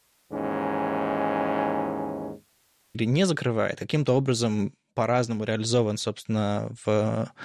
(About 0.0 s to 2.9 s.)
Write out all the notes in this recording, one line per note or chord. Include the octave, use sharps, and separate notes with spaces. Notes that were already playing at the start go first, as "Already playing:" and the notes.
D#2 G#2 E3 C#4